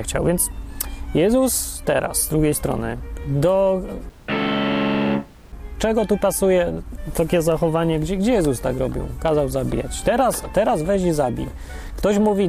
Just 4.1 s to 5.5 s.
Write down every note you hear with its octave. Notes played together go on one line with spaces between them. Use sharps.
C#2 A4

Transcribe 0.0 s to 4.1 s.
chciał. Więc Jezus teraz, z drugiej strony, do